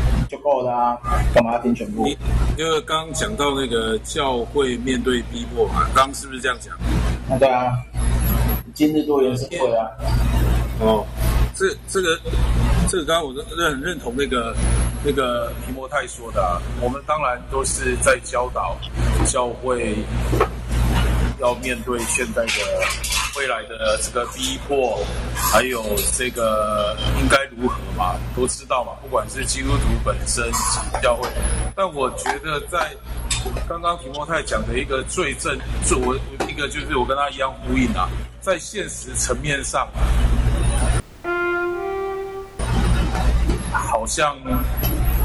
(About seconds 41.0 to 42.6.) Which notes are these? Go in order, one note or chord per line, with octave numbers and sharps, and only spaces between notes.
F4
G4